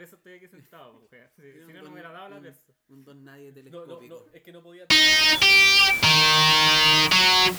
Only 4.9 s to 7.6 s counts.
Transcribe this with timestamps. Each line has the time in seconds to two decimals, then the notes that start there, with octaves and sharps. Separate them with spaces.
4.91 D#4
5.42 G4
6.04 D#3
7.12 F#3